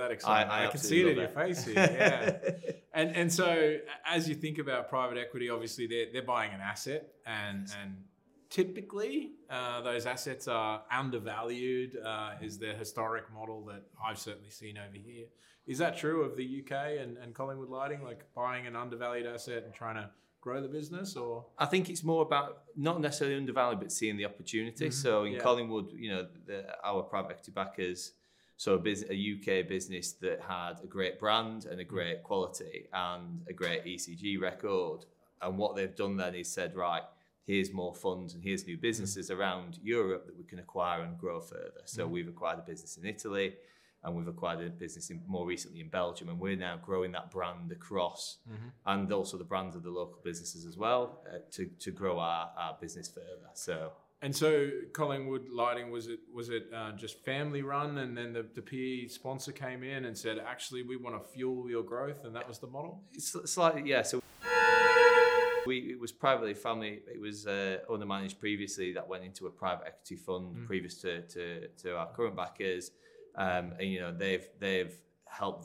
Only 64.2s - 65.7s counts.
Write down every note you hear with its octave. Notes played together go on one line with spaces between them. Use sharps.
A#4 B4 A5 F6 G#6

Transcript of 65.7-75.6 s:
we it was privately family. It was uh, owner managed previously that went into a private equity fund previous to, to to our current backers, um, and you know they've they've helped